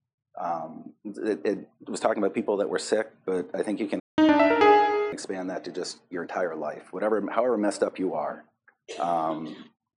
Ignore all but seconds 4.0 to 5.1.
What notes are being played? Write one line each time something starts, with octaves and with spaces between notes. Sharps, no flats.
D#4
D4
E5
A#4
G#4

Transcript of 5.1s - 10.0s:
expand that to just your entire life, whatever, however messed up you are. Um,